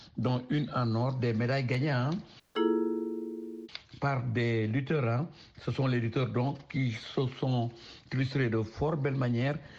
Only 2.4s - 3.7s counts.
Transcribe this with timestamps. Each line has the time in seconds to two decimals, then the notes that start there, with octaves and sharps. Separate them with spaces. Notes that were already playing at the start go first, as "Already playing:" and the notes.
2.55 A#3 E4 F4 G#4 A4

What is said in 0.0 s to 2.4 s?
dont une en or, des médailles gagnées hein,